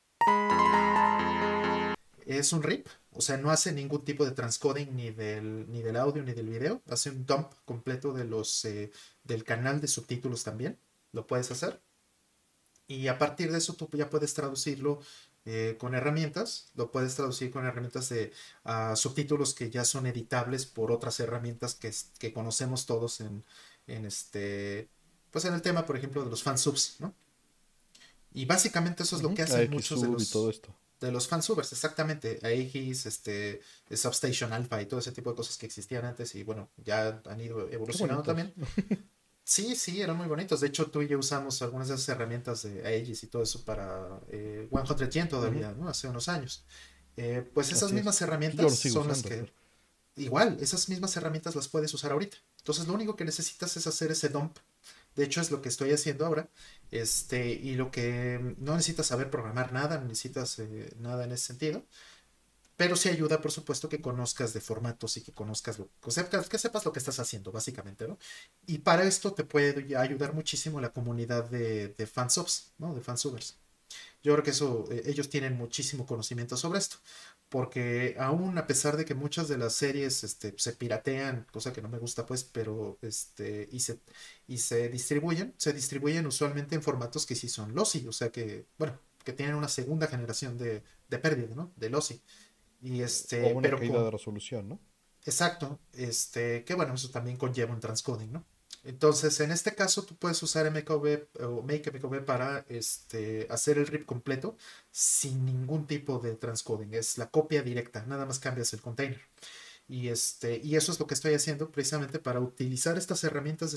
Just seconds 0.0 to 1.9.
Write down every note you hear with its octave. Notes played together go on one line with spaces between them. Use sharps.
A#5
G#3 B5
F2 B5
C6
B5
G#3 A#5
G#3 A5
F2
G#3
F2